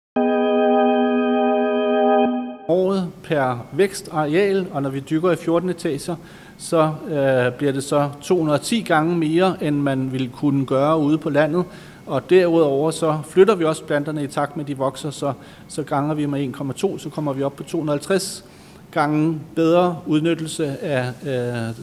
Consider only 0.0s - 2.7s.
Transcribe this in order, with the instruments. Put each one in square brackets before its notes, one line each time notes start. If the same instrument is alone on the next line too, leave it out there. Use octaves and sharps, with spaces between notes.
[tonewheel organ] B3 G#4 D#5 G5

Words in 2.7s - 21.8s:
året per vækstareal, og når vi dykker i 14 etager, så øh, bliver det så 210 gange mere, end man ville kunne gøre ude på landet. Og derudover så flytter vi også planterne i takt med, at de vokser, så, så ganger vi med 1,2, så kommer vi op på 250 gange bedre udnyttelse af øh,